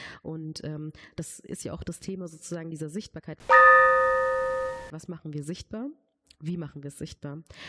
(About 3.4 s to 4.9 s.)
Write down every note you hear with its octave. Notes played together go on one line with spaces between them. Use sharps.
C5 A#5 D#6 A6 A#6